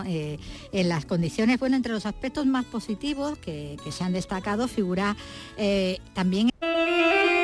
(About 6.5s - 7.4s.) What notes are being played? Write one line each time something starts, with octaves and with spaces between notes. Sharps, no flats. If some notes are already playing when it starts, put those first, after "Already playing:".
E4
E4
F4
E4
G4
F4